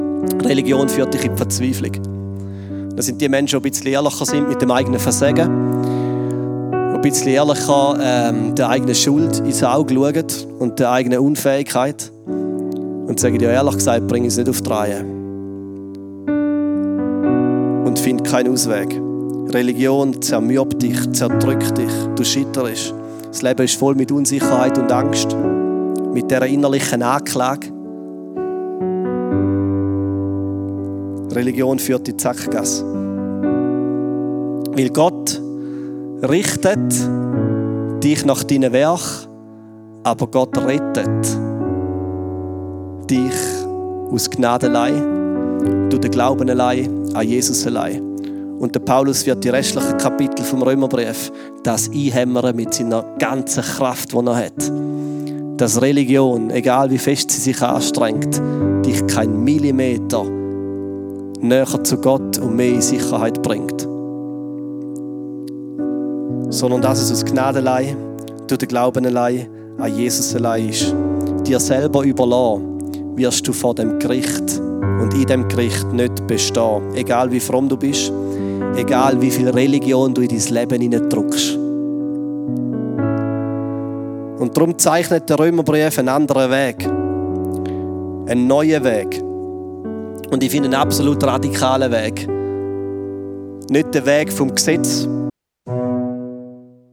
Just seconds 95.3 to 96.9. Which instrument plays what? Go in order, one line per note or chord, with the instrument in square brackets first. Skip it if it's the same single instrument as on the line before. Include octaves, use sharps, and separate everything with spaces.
[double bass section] B2